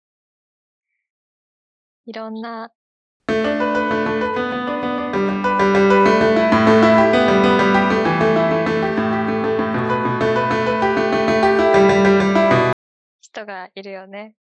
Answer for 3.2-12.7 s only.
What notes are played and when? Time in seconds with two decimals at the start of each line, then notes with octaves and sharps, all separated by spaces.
3.29 A3
3.44 D4
3.60 B4
3.75 B4
3.91 A3
4.06 A3
4.21 B4
4.36 B3
4.52 B3
4.67 D4
4.83 B3
4.98 D4
5.13 G3
5.29 G3
5.44 B4
5.59 G3
5.75 G3
5.90 B4
6.06 A3
6.21 A3
6.36 E4
6.52 A2
6.67 A3
6.83 E4
6.98 G4
7.13 B3
7.28 G3
7.44 B3
7.59 G3
7.74 G4
7.90 A3
8.05 E3
8.21 A3
8.36 E4
8.51 A3
8.66 A3
8.82 G4
8.98 A2
9.13 G4
9.28 A3
9.44 A3
9.59 A2
9.74 B2
9.90 B4
10.05 B2
10.21 A3
10.36 B4
10.51 A3
10.66 B4
10.82 G4
10.97 A3
11.12 A3
11.28 A3
11.43 G4
11.59 E4
11.74 G3
11.89 G3
12.05 G3
12.20 G3
12.35 E4
12.51 B2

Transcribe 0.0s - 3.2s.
いろんな